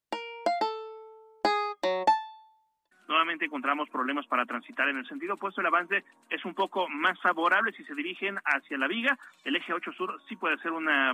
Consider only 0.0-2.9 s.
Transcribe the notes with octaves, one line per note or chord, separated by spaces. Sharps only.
A#4
F5
A4
G#4
F#3
A5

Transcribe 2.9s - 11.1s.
nuevamente encontramos problemas para transitar en el sentido opuesto, el avance es un poco más favorable si se dirigen hacia la viga, el eje 8 sur sí puede ser una